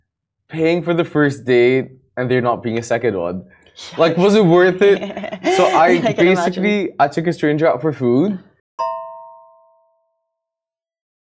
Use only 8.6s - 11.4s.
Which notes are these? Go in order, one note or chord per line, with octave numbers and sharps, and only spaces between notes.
E5 A#5 C6